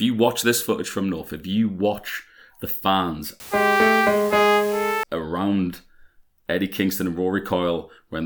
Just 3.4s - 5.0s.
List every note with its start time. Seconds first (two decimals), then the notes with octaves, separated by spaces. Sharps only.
3.53 G#3 G4
3.80 A3
4.07 G#3
4.32 G#3 G#4
4.72 A4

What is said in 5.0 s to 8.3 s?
around Eddie Kingston and Rory Coyle when